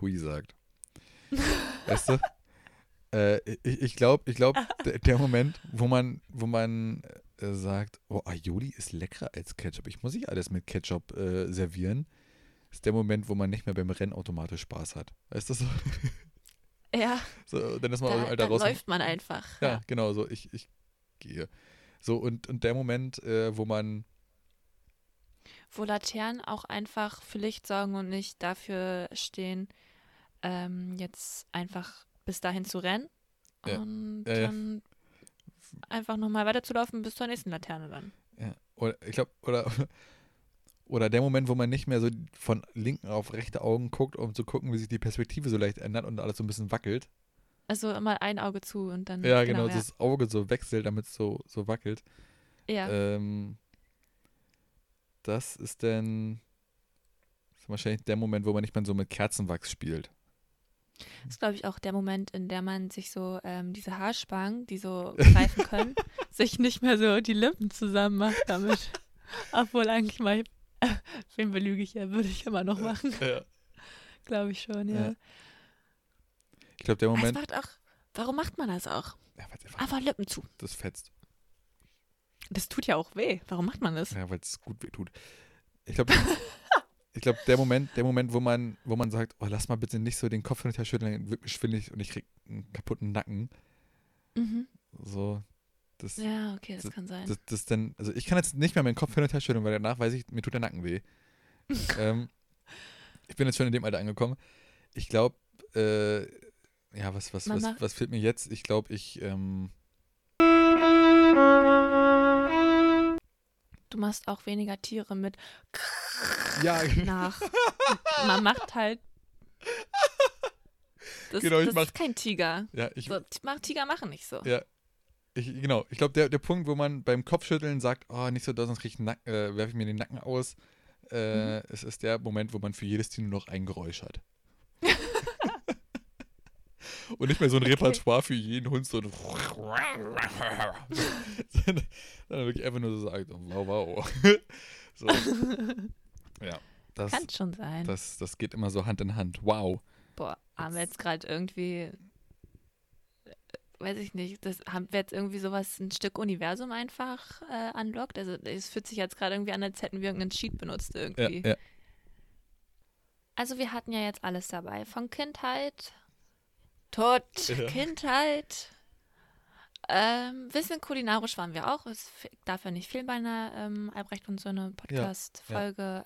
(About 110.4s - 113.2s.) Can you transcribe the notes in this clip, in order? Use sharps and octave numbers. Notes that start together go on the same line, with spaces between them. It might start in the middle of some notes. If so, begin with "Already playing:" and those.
Already playing: E4
E4
C#4
C#4
C#4
E4